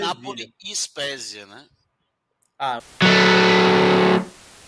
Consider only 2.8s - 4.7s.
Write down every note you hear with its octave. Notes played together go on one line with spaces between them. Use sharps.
F#3 A3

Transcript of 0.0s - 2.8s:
Napoli e Spezia, né? Ah,